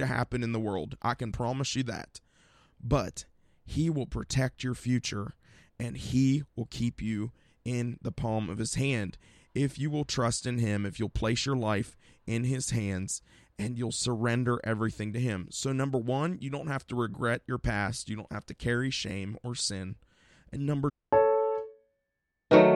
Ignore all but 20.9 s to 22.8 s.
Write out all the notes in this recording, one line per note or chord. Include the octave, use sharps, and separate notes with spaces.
A4 C#5
D#3 F#3 A3 B4 D#5